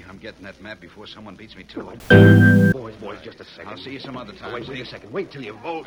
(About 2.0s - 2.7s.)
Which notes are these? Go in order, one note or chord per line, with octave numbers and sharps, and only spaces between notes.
G#2 E3 G3 B3 G6